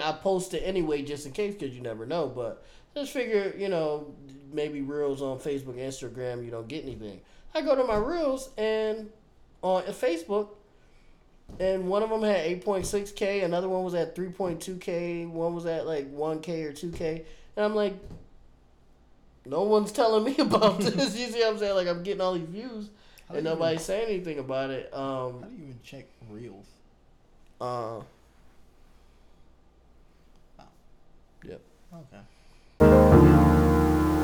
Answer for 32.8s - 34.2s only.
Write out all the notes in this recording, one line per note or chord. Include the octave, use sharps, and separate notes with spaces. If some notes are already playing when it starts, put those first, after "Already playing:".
Already playing: D#2 D#3 G#3 A#4
C5
D#2 D3 F3
F4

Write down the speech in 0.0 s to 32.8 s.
I post it anyway just in case because you never know. But I just figure you know maybe reels on Facebook, Instagram, you don't get anything. I go to my reels and on Facebook and one of them had 8.6k another one was at 3.2k one was at like 1k or 2k and i'm like no one's telling me about this you see what i'm saying like i'm getting all these views How and nobody's saying anything about it How um do you even check reels? uh yep Okay.